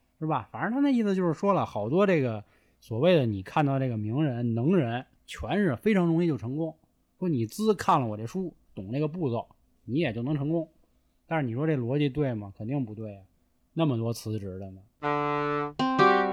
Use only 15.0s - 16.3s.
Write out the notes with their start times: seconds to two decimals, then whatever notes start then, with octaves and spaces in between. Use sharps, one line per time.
15.03 D3
15.79 C4
15.99 G3 F#4 G4